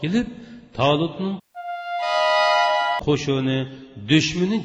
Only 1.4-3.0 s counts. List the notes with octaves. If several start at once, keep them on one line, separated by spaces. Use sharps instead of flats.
F5
D#5 G#5 B5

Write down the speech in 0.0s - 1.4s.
kelib tolutning